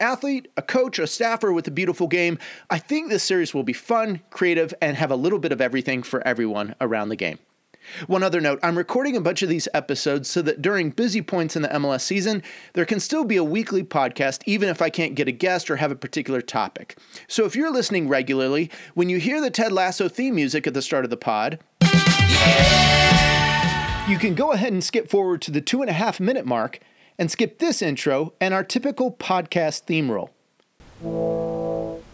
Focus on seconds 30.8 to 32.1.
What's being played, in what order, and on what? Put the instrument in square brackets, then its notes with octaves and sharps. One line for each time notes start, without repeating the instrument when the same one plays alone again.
[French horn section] A2 E3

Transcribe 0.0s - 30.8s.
athlete, a coach, a staffer with a beautiful game, I think this series will be fun, creative, and have a little bit of everything for everyone around the game. One other note I'm recording a bunch of these episodes so that during busy points in the MLS season, there can still be a weekly podcast, even if I can't get a guest or have a particular topic. So if you're listening regularly, when you hear the Ted Lasso theme music at the start of the pod, you can go ahead and skip forward to the two and a half minute mark and skip this intro and our typical podcast theme roll.